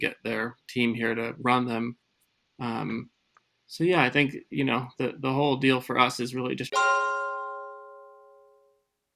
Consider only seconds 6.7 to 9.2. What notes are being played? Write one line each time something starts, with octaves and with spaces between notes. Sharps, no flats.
G#4 C#5 G5 C6 F6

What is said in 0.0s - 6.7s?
get their team here to run them. Um, so yeah, I think you know the the whole deal for us is really just